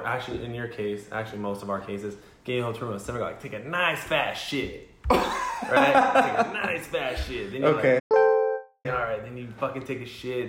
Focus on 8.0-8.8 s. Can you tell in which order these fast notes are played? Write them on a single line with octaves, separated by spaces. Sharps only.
A4 C5 G5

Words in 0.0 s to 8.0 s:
Actually, in your case, actually most of our cases, getting a hotel room at 7 o'clock, take a nice fat shit. right? Take a nice fast shit. Then you're Okay.